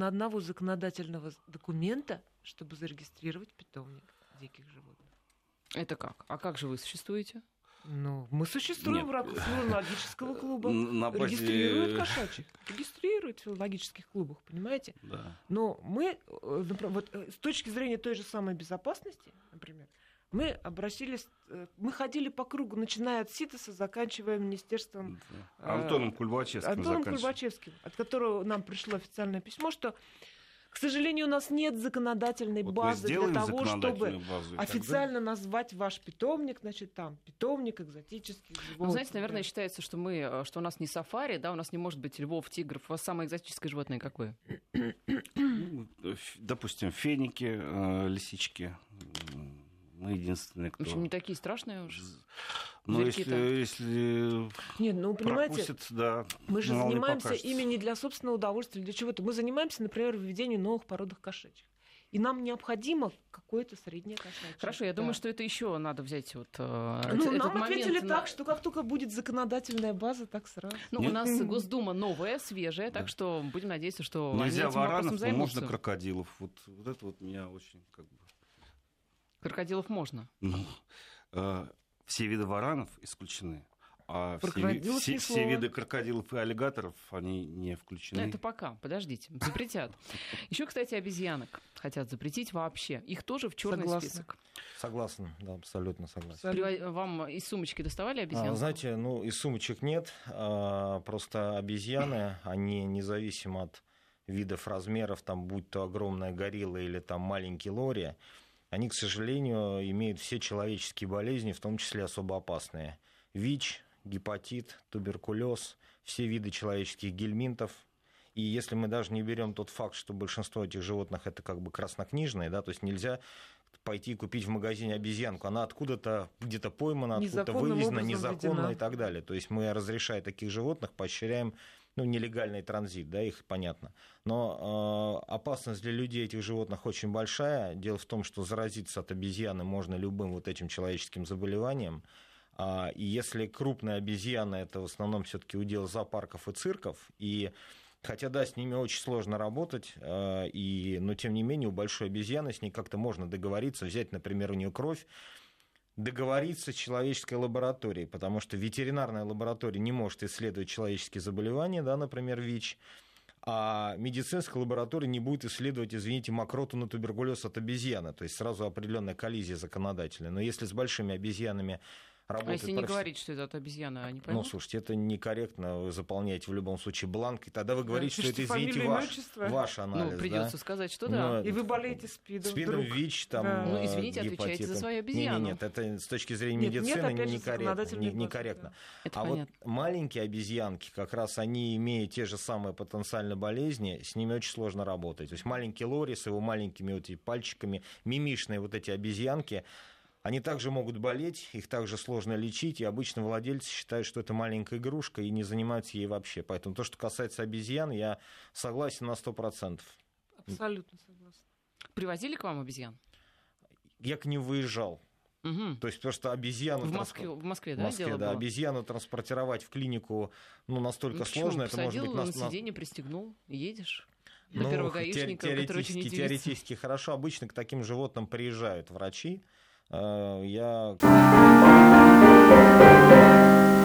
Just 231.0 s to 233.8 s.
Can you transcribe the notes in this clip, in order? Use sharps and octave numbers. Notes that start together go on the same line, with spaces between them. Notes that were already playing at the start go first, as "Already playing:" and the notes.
C3 G3 D4
A#3 D4 G#4
D#3 A#3 F4 C5
F3 A#3 D4 F4
G#3 D4 G4 A#4
G3 C4 D#4
D3 G#3 C4 G4 C5
G3 C4 D#4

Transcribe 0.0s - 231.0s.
одного законодательного документа, чтобы зарегистрировать питомник диких животных. Это как? А как же вы существуете? Ну, мы существуем Нет. в рамках филологического клуба. На базе... Регистрируют кошачьих. Регистрируют в филологических клубах, понимаете? Да. Но мы, э, вот э, с точки зрения той же самой безопасности, например, мы обратились, э, мы ходили по кругу, начиная от СИТОСа, заканчивая министерством... Да. Антоном Кульбачевским Антоном Кульбачевским, от которого нам пришло официальное письмо, что к сожалению, у нас нет законодательной вот базы для того, чтобы базу, официально тогда... назвать ваш питомник, значит, там, питомник экзотических животных. Ну, знаете, наверное, да. считается, что мы, э, что у нас не сафари, да, у нас не может быть львов, тигров. У вас самое экзотическое животное какое? Ну, допустим, феники, э, лисички, Мы единственные, кто... В общем, не такие страшные уж. Ну, если, если Нет, ну, понимаете, да, мы же занимаемся ими не для собственного удовольствия, для чего-то. Мы занимаемся, например, введением новых породных кошачьих. И нам необходимо какое-то среднее кошачье. Хорошо, я да. думаю, что это еще надо взять вот э, ну, этот нам момент ответили на... так, что как только будет законодательная база, так сразу. Ну, Нет? у нас Госдума новая, свежая, так да. что будем надеяться, что Нельзя они варанов, но можно крокодилов. Вот, вот это вот меня очень как бы... Крокодилов можно? Ну, э, все виды варанов исключены. А все, все, все виды крокодилов и аллигаторов, они не включены. Это пока, подождите, запретят. Еще, кстати, обезьянок хотят запретить вообще. Их тоже в черный согласна. список. Согласен, да, абсолютно согласен. При... Вам из сумочки доставали обезьяны? А, знаете, ну, из сумочек нет. А, просто обезьяны, они независимо от видов размеров, там, будь то огромная горилла или там маленький лори, они, к сожалению, имеют все человеческие болезни, в том числе особо опасные. ВИЧ, гепатит, туберкулез, все виды человеческих гельминтов. И если мы даже не берем тот факт, что большинство этих животных это как бы краснокнижные, да, то есть нельзя пойти купить в магазине обезьянку, она откуда-то где-то поймана, откуда-то вывезена, незаконно введена. и так далее. То есть мы, разрешая таких животных, поощряем ну, нелегальный транзит, да, их понятно. Но э, опасность для людей этих животных очень большая. Дело в том, что заразиться от обезьяны можно любым вот этим человеческим заболеванием. А, и если крупная обезьяна, это в основном все-таки удел зоопарков и цирков, и Хотя, да, с ними очень сложно работать, а, и, но тем не менее у большой обезьяны с ней как-то можно договориться, взять, например, у нее кровь, договориться с человеческой лабораторией, потому что ветеринарная лаборатория не может исследовать человеческие заболевания, да, например, ВИЧ, а медицинская лаборатория не будет исследовать, извините, мокроту на туберкулез от обезьяны, то есть сразу определенная коллизия законодательная. Но если с большими обезьянами работает... А если не говорить, что это от обезьяны, они поймут? Ну, слушайте, это некорректно. Вы заполняете в любом случае бланк, и тогда вы говорите, да, что это, извините, ваш, ваш анализ. Ну, придется да? сказать, что да. Но... И вы болеете СПИДом СПИДом, вдруг. ВИЧ, там, да. Ну, извините, отвечаете за свою обезьяну. Нет, нет, это с точки зрения нет, медицины нет, некорректно. Не, некорректно. Да. а понятно. вот маленькие обезьянки, как раз они, имея те же самые потенциальные болезни, с ними очень сложно работать. То есть маленький лори с его маленькими вот пальчиками, мимишные вот эти обезьянки, они также могут болеть, их также сложно лечить, и обычно владельцы считают, что это маленькая игрушка и не занимаются ей вообще. Поэтому то, что касается обезьян, я согласен на 100%. Абсолютно согласен. Привозили к вам обезьян? Я к ним выезжал. Угу. То есть просто обезьяну... В Москве, в Москве да, Москве, дело да, было? обезьяну транспортировать в клинику ну, настолько ну, сложно. Это может быть... на сиденье, пристегнул, едешь? До ну, первого гаишника, теоретически, очень теоретически хорошо. Обычно к таким животным приезжают врачи, я